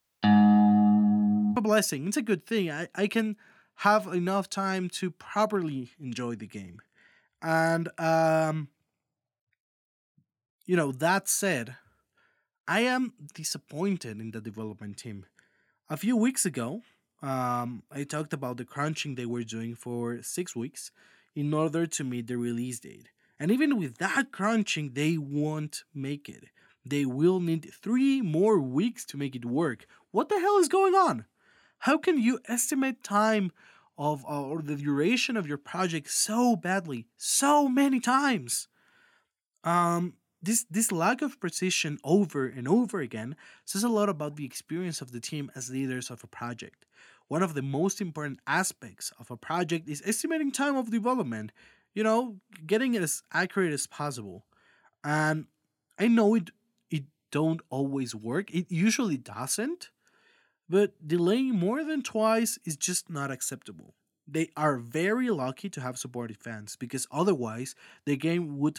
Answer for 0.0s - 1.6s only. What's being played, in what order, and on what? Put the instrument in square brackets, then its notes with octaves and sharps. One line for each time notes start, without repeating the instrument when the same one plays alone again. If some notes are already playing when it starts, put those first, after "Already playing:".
[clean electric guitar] G#2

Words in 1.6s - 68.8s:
a blessing. It's a good thing. I, I can have enough time to properly enjoy the game. And um you know, that said, I am disappointed in the development team. A few weeks ago, um, I talked about the crunching they were doing for six weeks in order to meet the release date. And even with that crunching, they won't make it. They will need three more weeks to make it work. What the hell is going on? How can you estimate time of uh, or the duration of your project so badly, so many times? Um, this this lack of precision over and over again says a lot about the experience of the team as leaders of a project. One of the most important aspects of a project is estimating time of development, you know, getting it as accurate as possible. And I know it don't always work. It usually doesn't. But delaying more than twice is just not acceptable they are very lucky to have supportive fans because otherwise the game would